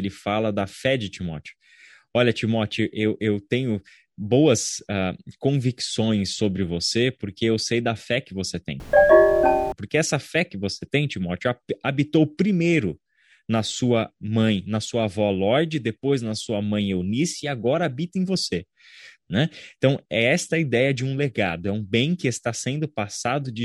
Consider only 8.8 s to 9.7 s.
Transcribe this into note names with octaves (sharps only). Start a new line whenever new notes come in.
D5 G5
E4 F4 G4 D#5
C#4 A5